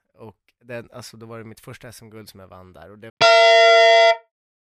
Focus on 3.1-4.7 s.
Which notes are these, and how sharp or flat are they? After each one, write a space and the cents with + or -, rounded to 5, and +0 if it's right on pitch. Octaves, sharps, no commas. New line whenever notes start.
A#4 -15 E5 +40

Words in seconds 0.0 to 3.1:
Och den, alltså då var det mitt första SM-guld som jag vann där och det